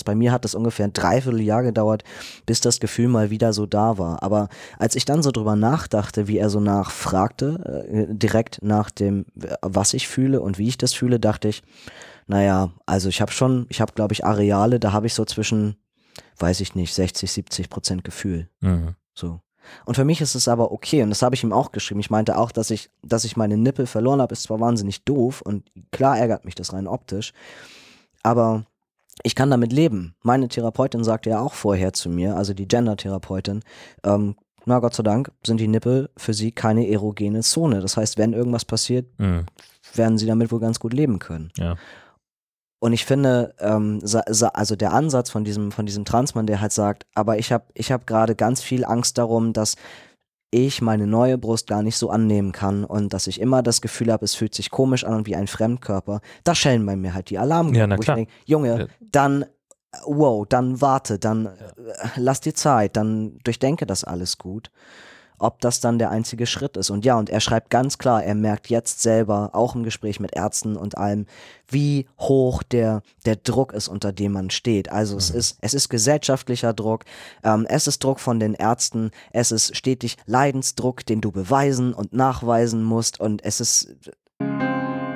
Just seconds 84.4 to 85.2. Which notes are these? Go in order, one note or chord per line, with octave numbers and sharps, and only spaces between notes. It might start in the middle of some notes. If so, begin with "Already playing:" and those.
Already playing: C#3 F3 G#3
C4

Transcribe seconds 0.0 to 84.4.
Bei mir hat das ungefähr ein Dreivierteljahr gedauert, bis das Gefühl mal wieder so da war. Aber als ich dann so drüber nachdachte, wie er so nachfragte, äh, direkt nach dem, was ich fühle und wie ich das fühle, dachte ich, naja, also ich habe schon, ich habe glaube ich Areale, da habe ich so zwischen, weiß ich nicht, 60, 70 Prozent Gefühl. Mhm. So. Und für mich ist es aber okay, und das habe ich ihm auch geschrieben. Ich meinte auch, dass ich, dass ich meine Nippel verloren habe, ist zwar wahnsinnig doof und klar ärgert mich das rein optisch, aber ich kann damit leben. Meine Therapeutin sagte ja auch vorher zu mir, also die Gender-Therapeutin, ähm, na Gott sei Dank sind die Nippel für sie keine erogene Zone. Das heißt, wenn irgendwas passiert, Mhm. werden sie damit wohl ganz gut leben können. Ja. Und ich finde, ähm, also der Ansatz von diesem, von diesem Transmann, der halt sagt, aber ich habe ich hab gerade ganz viel Angst darum, dass ich meine neue Brust gar nicht so annehmen kann und dass ich immer das Gefühl habe, es fühlt sich komisch an und wie ein Fremdkörper. Da schellen bei mir halt die Alarmglocken. Ja, na klar. Junge, Ja. dann, wow, dann warte, dann äh, lass dir Zeit, dann durchdenke das alles gut ob das dann der einzige Schritt ist. Und ja, und er schreibt ganz klar, er merkt jetzt selber, auch im Gespräch mit Ärzten und allem, wie hoch der, der Druck ist, unter dem man steht. Also es ist, es ist gesellschaftlicher Druck, ähm, es ist Druck von den Ärzten, es ist stetig Leidensdruck, den du beweisen und nachweisen musst und es ist,